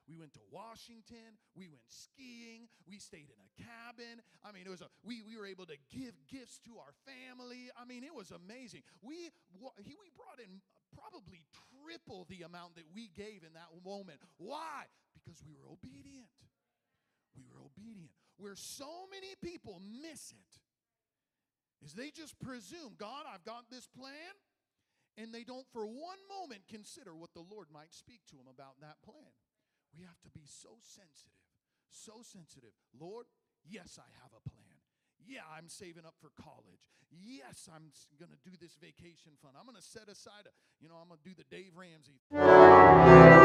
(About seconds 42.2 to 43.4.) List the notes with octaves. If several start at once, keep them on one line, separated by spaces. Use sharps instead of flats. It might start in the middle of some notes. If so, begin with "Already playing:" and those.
F#2 D3 F#3 D4
E4
F#4
G4
D2 C3 E3
G4
G4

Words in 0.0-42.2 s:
We went to Washington, we went skiing, we stayed in a cabin. I mean, it was a we we were able to give gifts to our family. I mean, it was amazing. We we brought in probably triple the amount that we gave in that moment. Why? Because we were obedient we were obedient. Where so many people miss it is they just presume, God, I've got this plan, and they don't for one moment consider what the Lord might speak to them about that plan. We have to be so sensitive, so sensitive. Lord, yes, I have a plan. Yeah, I'm saving up for college. Yes, I'm going to do this vacation fund. I'm going to set aside a, you know, I'm going to do the Dave Ramsey